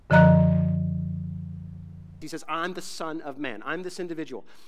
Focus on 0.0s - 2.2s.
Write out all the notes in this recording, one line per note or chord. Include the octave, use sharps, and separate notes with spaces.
F#2 D3 F3 D#5 A#5 F#6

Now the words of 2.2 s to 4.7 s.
He says, I'm the Son of Man. I'm this individual.